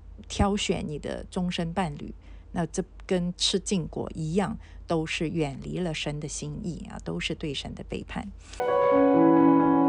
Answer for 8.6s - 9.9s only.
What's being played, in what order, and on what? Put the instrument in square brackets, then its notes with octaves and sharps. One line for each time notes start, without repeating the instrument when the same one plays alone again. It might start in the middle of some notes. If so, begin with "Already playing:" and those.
Already playing: [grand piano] B4 [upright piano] F#5 B5
[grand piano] C#5
C#4
E3
C#4
C#4